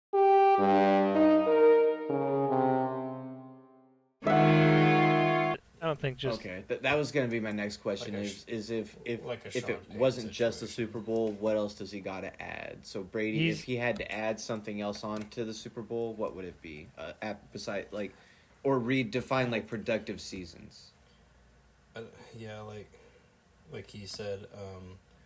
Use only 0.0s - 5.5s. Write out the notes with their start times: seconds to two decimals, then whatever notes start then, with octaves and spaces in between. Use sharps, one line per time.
0.14 G4
0.59 G2
1.15 D#4
1.47 A#4
2.09 C#3
2.49 C3
4.27 D#3 G#3 F4 C#5 E5 F#5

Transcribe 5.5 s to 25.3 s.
I, I don't think just okay, Th- that was going to be my next question. Like a is sh- is if if like if it Payton wasn't just the. Super Bowl, what else does he got to add? So Brady, He's- if he had to add something else on to the Super Bowl, what would it be? Uh, at, beside like, or redefine like productive seasons. Uh, yeah, like like he said, um,